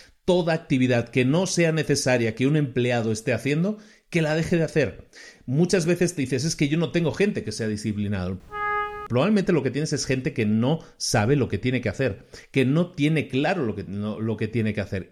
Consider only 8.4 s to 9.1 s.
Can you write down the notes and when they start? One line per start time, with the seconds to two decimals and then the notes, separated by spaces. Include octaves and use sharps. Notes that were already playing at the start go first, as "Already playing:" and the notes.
8.51 G#4